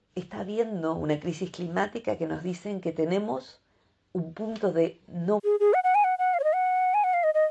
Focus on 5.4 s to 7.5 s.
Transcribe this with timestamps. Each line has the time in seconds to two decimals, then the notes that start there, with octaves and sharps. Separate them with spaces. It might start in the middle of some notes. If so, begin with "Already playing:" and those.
5.44 G#4
5.60 G#4
5.74 F#5
5.84 F#5
5.95 G#5
6.04 F#5
6.19 F#5
6.34 F5
6.40 C#5
6.44 D#5
6.54 F#5
6.94 G#5
7.04 F#5
7.14 F5
7.24 D#5
7.34 D#5